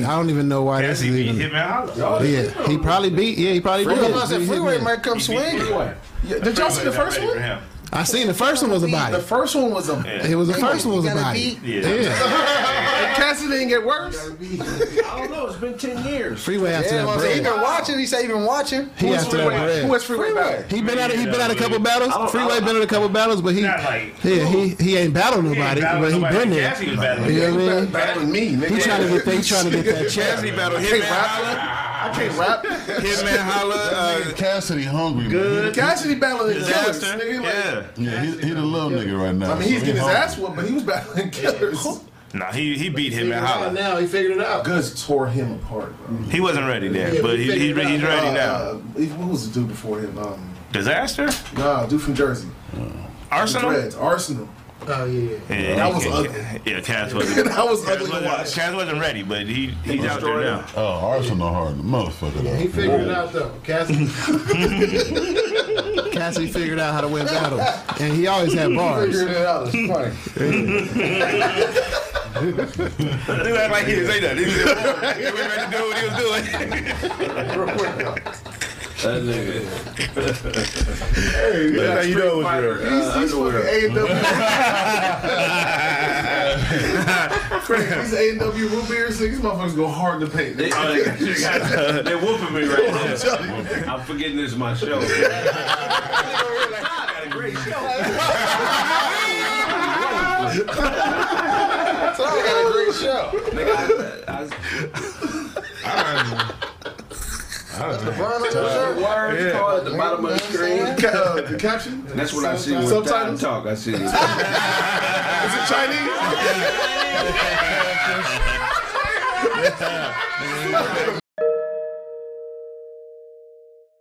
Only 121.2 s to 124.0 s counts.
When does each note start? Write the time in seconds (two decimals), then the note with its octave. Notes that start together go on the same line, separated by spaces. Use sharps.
121.38 A#4 D#5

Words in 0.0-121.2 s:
be. I don't even know why this Cassie is beat even. Hitman Yeah, he probably beat. Yeah, he probably Freeway, did. I said Freeway might come swing. Yeah, did y'all see the first one? I seen the first one was a body. The first one was a. It was the first one was a body. Yeah. Yeah, Cassidy didn't get worse. I don't know. It's been ten years. Freeway after Yeah, that he been watching. He say he been watching. He Who is after that Freeway? bread. Who is Freeway? He been at he been at a couple battles. Freeway been at a couple battles, but he like- yeah he he ain't battled nobody, battled but he nobody. been there. Cassie was battling. You know what I mean? Battling me. He trying to get he trying to get that check. Cassie battle I can't Hitman rap. Holla. I can't rap. Hitman Holla. Uh, Cassidy hungry. Good. Cassidy battling the killers, nigga. Like, Yeah. Yeah, he, he the little nigga right now. I mean, he's so getting his hungry. ass whooped, but he was battling killers. Nah, he he beat Hitman Holla. Now he figured it out. Goods tore him apart, bro. He wasn't ready there, Yeah, but we he, he's, he's ready Uh, now. uh, what was the dude before him? Um, Dizaster? nah, dude from Jersey. Arsonal? Dreads, Arsonal. Oh yeah. Yeah, That was he- ugly. Yeah, Cass wasn't. that was Cass ugly to wasn't, watch. Cass wasn't ready, but he he's out there now. Oh, Arsonal hard, the motherfucker. Yeah, he figured it out though. Cassie Cassidy figured out how to win battles, and he always had bars. Figured it out. It's funny. He act like he didn't say that. He was he was ready to do what he was doing. That nigga. That's how you know it was real. He's, he's fucking A&W. Frank, These A&W root beers, these motherfuckers go hard to paint. They, uh, they're whooping me right now. I'm forgetting this is my show. I got a great So I got a great show. Nigga, I, I, Burn on your shirt. words called at the bottom of the screen. Uh, the caption? That's what I see when Subtitles? talk. I see. Is it Chinese? The